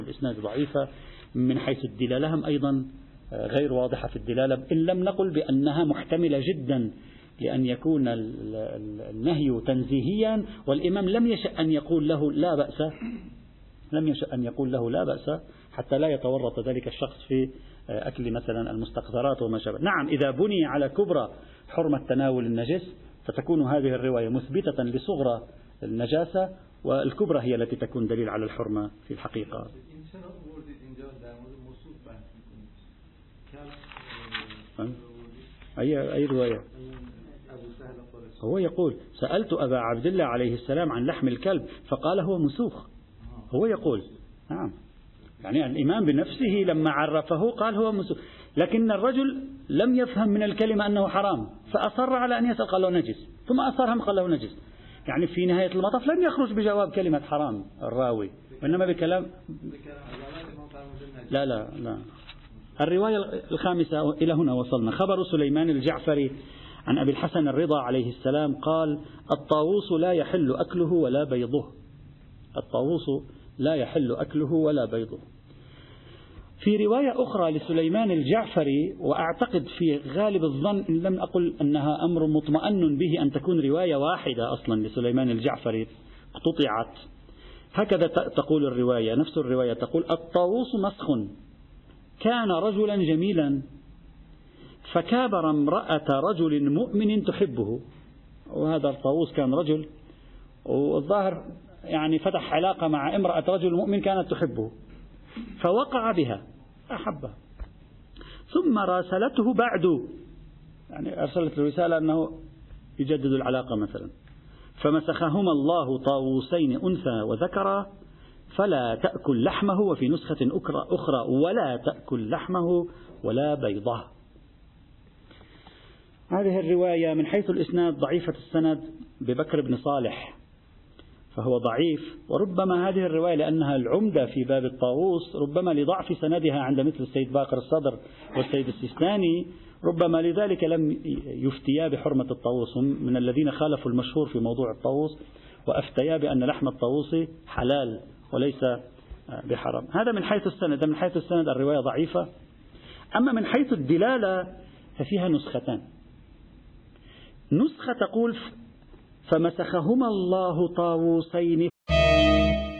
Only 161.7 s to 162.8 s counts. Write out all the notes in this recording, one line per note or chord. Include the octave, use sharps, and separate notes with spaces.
C#2 D#3 D#5 E5 C#7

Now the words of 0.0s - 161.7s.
الإسناد ضعيفة من حيث الدلالة هم أيضا آه، غير واضحة في الدلالة. إن لم نقل بأنها محتملة جدا لأن يكون النهي تنزيهيا والإمام لم يشأ أن يقول له لا بأس لم يشأ أن يقول له لا بأس حتى لا يتورط ذلك الشخص في آه، أكل مثلا المستقذرات وما شابه. نعم إذا بني على كبرى حرمة تناول النجس فتكون هذه الرواية مثبتة لصغرى النجاسة والكبرى هي التي تكون دليل على الحرمة في الحقيقة. أي أي رواية؟ هو يقول سألت أبا عبد الله عليه السلام عن لحم الكلب فقال هو مسوخ. هو يقول. نعم. يعني الإمام بنفسه لما عرفه قال هو مسوخ لكن الرجل لم يفهم من الكلمة أنه حرام فأصر على أن يسأل قال له نجس. ثم أصر هم قال له نجس. يعني في نهاية المطاف لم يخرج بجواب كلمة حرام الراوي وإنما بكلام لا لا لا. الرواية الخامسة إلى هنا وصلنا. خبر سليمان الجعفري عن أبي الحسن الرضا عليه السلام قال الطاووس لا يحل أكله ولا بيضه. الطاووس لا يحل أكله ولا بيضه. في رواية أخرى لسليمان الجعفري وأعتقد في غالب الظن إن لم أقل أنها أمر مطمئن به أن تكون رواية واحدة أصلا لسليمان الجعفري قطعت هكذا تقول الرواية نفس الرواية تقول الطاووس مسخ. كان رجلا جميلا فكابر امرأة رجل مؤمن تحبه. وهذا الطاووس كان رجل والظاهر يعني فتح علاقة مع امرأة رجل مؤمن كانت تحبه فوقع بها أحبها. ثم راسلته بعد يعني أرسلت الرسالة أنه يجدد العلاقة مثلا. فمسخهما الله طاووسين أنثى وذكرا فلا تأكل لحمه وفي نسخة أخرى ولا تأكل لحمه ولا بيضه. هذه الرواية من حيث الإسناد ضعيفة السند ببكر بن صالح. فهو ضعيف. وربما هذه الرواية لأنها العمدة في باب الطاووس ربما لضعف سندها عند مثل السيد باقر الصدر والسيد السيستاني ربما لذلك لم يفتيا بحرمة الطاووس هم من الذين خالفوا المشهور في موضوع الطاووس وأفتيا بأن لحم الطاووس حلال وليس بحرام. هذا من حيث السند من حيث السند الرواية ضعيفة. أما من حيث الدلالة ففيها نسختان. نسخة تقول فمسخهما الله طاووسين